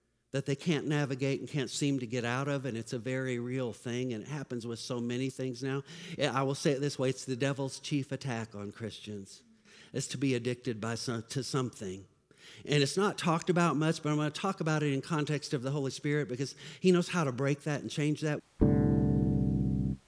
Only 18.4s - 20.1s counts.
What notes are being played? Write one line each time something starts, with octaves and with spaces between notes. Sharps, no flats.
C2 A2 D3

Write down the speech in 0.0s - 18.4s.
that they can't navigate and can't seem to get out of, and it's a very real thing, and it happens with so many things now. I will say it this way it's the devil's chief attack on Christians. as to be addicted by some, to something. And it's not talked about much, but I'm going to talk about it in context of the Holy Spirit because He knows how to break that and change that.